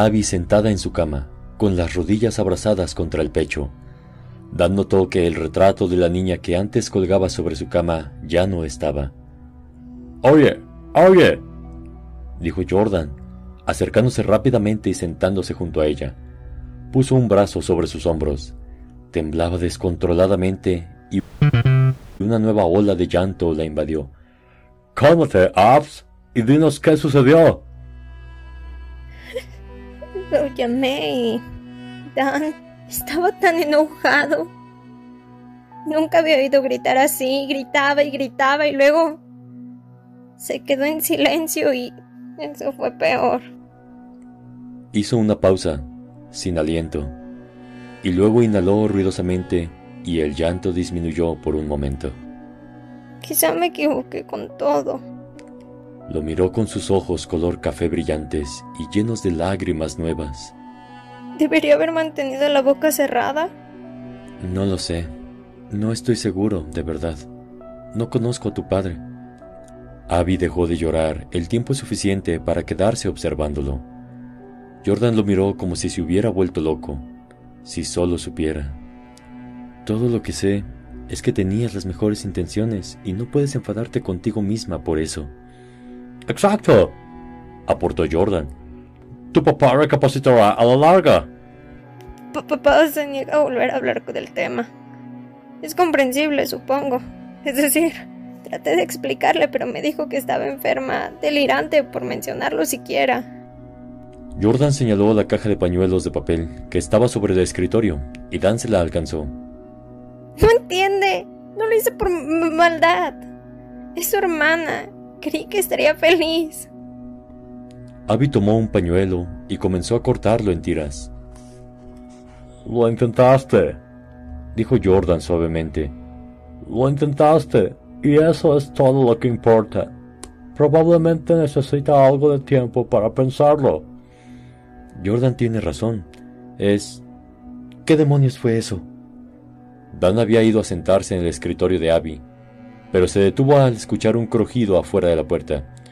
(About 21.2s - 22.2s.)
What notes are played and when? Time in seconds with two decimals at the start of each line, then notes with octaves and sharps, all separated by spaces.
21.42 D3
21.53 A#2
21.65 C3